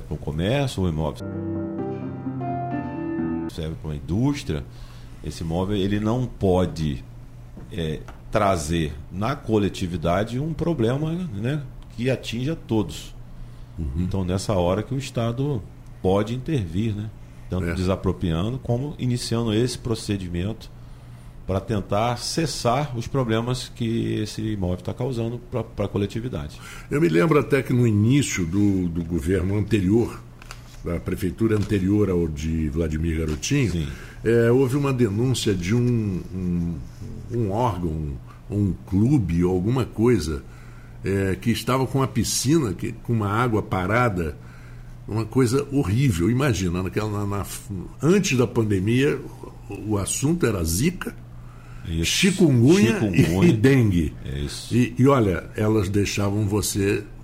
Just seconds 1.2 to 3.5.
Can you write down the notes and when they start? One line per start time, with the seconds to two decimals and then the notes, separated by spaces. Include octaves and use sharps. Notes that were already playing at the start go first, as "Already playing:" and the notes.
Already playing: G2 E3 A#4
1.32 E3
1.55 G2
1.78 C3 G4
2.02 F2
2.26 C3
2.41 F4
2.48 F2
2.71 E2 D4
2.94 E3
3.18 E2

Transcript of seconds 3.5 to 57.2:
serve para uma indústria. Esse imóvel ele não pode é, trazer na coletividade um problema né, que atinja todos. Então, nessa hora que o Estado pode intervir, né? tanto É. desapropriando como iniciando esse procedimento para tentar cessar os problemas que esse imóvel está causando para a coletividade. Eu me lembro até que no início do, do governo anterior, da prefeitura anterior ao de Vladimir Garotinho, é, houve uma denúncia de um, um, um órgão, um clube ou alguma coisa é, que estava com uma piscina que, com uma água parada, uma coisa horrível. Imagina, naquela, na- na- antes da pandemia, o, o assunto era zika, Isso. chikungunya, e- Chikungunya. e dengue. É isso. E, e olha, elas deixavam você